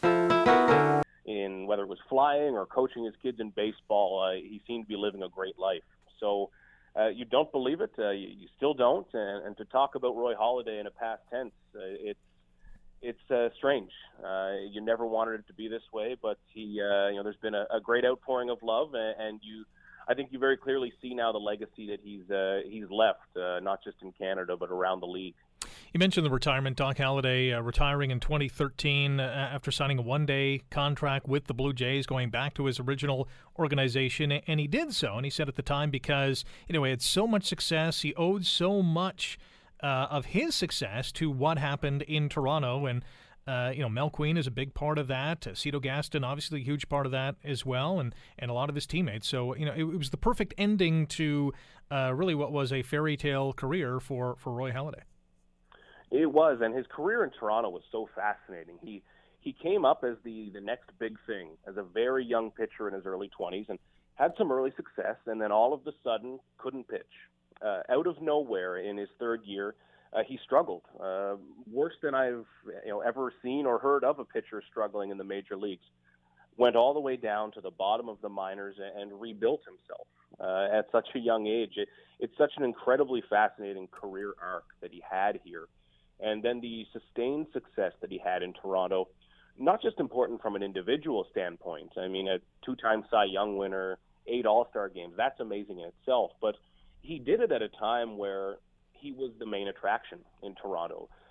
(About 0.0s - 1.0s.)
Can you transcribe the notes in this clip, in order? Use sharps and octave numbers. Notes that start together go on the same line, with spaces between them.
F3 E4 A4
E4
B3 E4 F#4 A#4
D3 C#4 A#4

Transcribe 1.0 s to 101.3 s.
in whether it was flying or coaching his kids in baseball. Uh, he seemed to be living a great life. So uh, you don't believe it. Uh, you, you still don't. And, and to talk about Roy Halladay in a past tense, uh, it's it's uh, strange. Uh, you never wanted it to be this way, but he, uh, you know, there's been a, a great outpouring of love, and, and you, I think you very clearly see now the legacy that he's uh, he's left, uh, not just in Canada but around the league. You mentioned the retirement. Doc Halladay uh, retiring in 2013 uh, after signing a one day contract with the Blue Jays, going back to his original organization. And he did so, and he said at the time, because you know, he had so much success, he owed so much uh, of his success to what happened in Toronto. And uh, you know, Mel Queen is a big part of that. Uh, Cito Gaston, obviously, a huge part of that as well, and, and a lot of his teammates. So, you know, it, it was the perfect ending to uh, really what was a fairy tale career for, for Roy Halladay It was, and his career in Toronto was so fascinating. He he came up as the the next big thing as a very young pitcher in his early 20s and had some early success, and then all of a sudden couldn't pitch. Uh, out of nowhere in his third year, uh, he struggled uh, worse than I've you know ever seen or heard of a pitcher struggling in the major leagues. Went all the way down to the bottom of the minors and, rebuilt himself uh, at such a young age. It, it's such an incredibly fascinating career arc that he had here, and then the sustained success that he had in Toronto. Not just important from an individual standpoint. I mean, a two-time Cy Young winner, eight All-Star games. That's amazing in itself, but he did it at a time where he was the main attraction in Toronto.